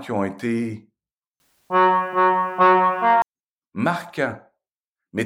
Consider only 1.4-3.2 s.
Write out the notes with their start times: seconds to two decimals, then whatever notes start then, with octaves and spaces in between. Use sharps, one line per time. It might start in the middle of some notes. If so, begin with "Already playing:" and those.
1.73 F#3
2.15 F#3
2.60 F#3
3.02 A#3